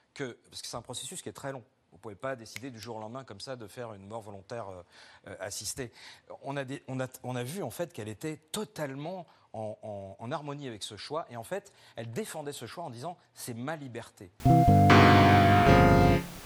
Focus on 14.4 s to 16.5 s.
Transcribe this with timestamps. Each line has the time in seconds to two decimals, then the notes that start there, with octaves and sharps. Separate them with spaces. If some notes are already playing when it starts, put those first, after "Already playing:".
14.45 C3 E3 F5
14.67 G2 D3 B3
14.89 C#2 G#2 B2
15.66 G1 F2 A#2 C#3 F3